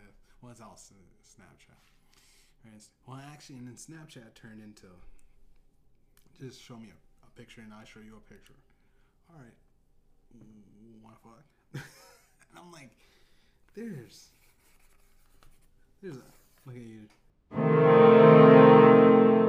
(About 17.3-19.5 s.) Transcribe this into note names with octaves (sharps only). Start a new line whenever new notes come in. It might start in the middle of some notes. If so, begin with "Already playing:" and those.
C3 D#3 F3 A3 C4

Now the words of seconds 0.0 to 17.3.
this. What's else? Uh, Snapchat. Well, actually, and then Snapchat turned into just show me a, a picture and I show you a picture. All right, wanna fuck? and I'm like, there's, there's a look at you.